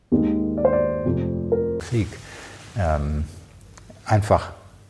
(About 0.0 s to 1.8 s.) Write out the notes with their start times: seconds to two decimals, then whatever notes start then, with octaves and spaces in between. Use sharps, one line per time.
0.12 D#2 D#3 G#3
0.57 D5
0.65 C5
0.73 D5
1.05 F1 F2 C3
1.52 A#4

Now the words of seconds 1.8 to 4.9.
Krieg ähm, einfach